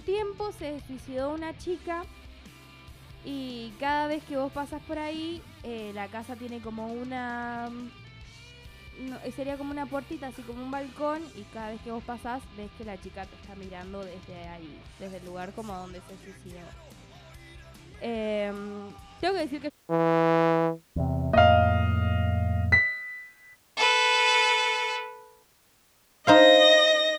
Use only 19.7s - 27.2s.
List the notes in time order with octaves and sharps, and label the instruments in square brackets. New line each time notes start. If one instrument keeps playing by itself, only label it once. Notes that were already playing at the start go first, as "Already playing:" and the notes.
[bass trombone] E3
[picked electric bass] E2 C3
[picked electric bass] F2 A2 A#3 [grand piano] D#5 F5
[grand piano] B6
[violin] A4 B4
[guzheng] D#4 C5 F5 [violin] D#5 A#6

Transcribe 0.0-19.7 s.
tiempo se suicidó una chica y cada vez que vos pasas por ahí, eh, la casa tiene como una no, eh, sería como una puertita, así como un balcón, y cada vez que vos pasás ves que la chica te está mirando desde ahí, desde el lugar como donde se suicidó. Em, tengo que decir que